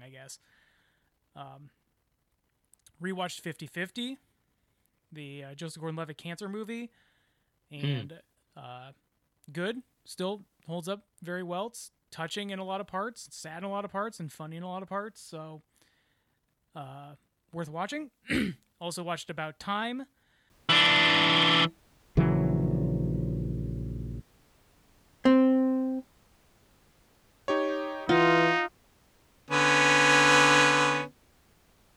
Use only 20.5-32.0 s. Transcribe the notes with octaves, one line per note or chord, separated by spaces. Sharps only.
E3 D4
A#1 C#3 E3 F#3
C4
D#4 G4 C#5
E3 D#4 F4 F#5
D3 B3 C#4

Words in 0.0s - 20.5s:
I guess. Um, rewatched 50-50, the uh, Joseph Gordon-Levitt cancer movie, and uh, good. Still holds up very well. It's touching in a lot of parts, sad in a lot of parts, and funny in a lot of parts. So, uh, worth watching. also watched About Time,